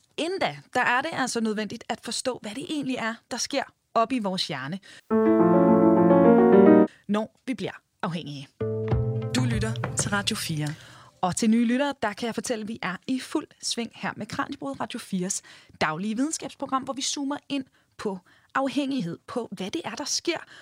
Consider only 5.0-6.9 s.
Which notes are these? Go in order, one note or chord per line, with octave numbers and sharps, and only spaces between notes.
A3
E4
F3
C#4
A3
E4
F3
C#4
A#3
F#4
G3
D#4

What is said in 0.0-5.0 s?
inden da, der er det altså nødvendigt at forstå, hvad det egentlig er, der sker op i vores hjerne,